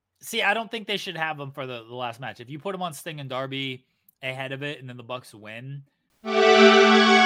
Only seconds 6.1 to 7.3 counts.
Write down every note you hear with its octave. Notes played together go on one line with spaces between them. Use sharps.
A3 G4 E5 F#5 D6
F#5 C#6 G#6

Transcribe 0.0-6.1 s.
see, I don't think they should have them for the, the last match. If you put them on Sting and Darby ahead of it and then the Bucks win,